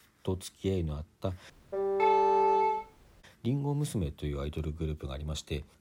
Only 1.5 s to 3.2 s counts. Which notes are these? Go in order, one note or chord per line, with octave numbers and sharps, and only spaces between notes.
G3
A4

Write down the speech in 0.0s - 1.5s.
と付き合いのあった